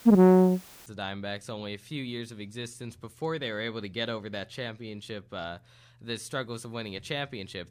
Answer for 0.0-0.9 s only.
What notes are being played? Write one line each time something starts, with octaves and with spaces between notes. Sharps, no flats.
A#3
G#3
F#3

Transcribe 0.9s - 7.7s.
The Diamondbacks only a few years of existence before they were able to get over that championship, uh, the struggles of winning a championship.